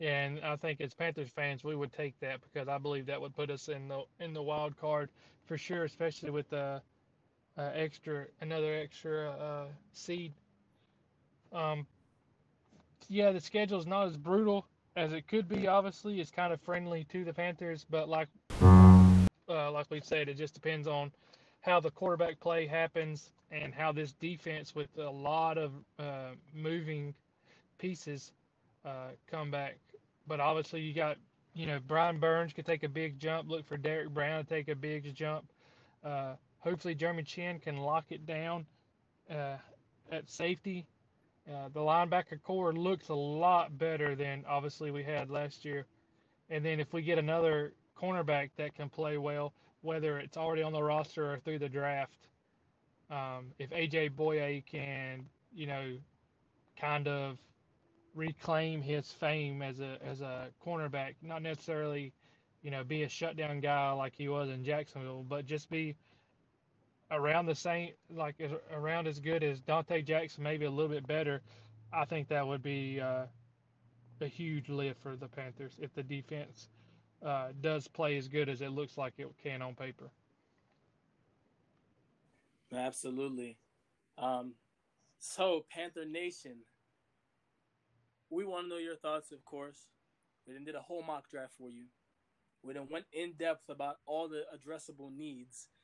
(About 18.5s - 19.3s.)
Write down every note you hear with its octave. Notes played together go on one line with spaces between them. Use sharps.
F#2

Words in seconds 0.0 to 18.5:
Yeah, and I think as Panthers fans, we would take that because I believe that would put us in the in the wild card for sure, especially with the uh, extra another extra uh, seed. Um, yeah, the schedule is not as brutal as it could be. Obviously, it's kind of friendly to the Panthers, but like